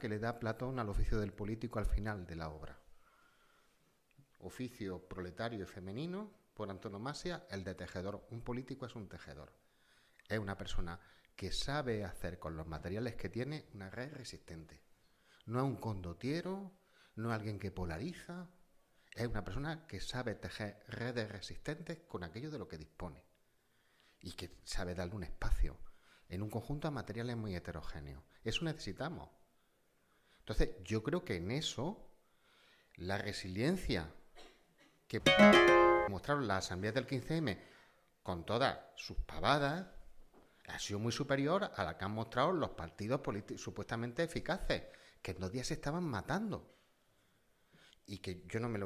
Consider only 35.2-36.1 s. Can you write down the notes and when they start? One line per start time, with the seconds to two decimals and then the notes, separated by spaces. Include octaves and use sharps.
35.26 C#5 D#5 F#5
35.39 G#3 G#4 E5
35.53 F4 G#4 D5 D#5
35.68 C5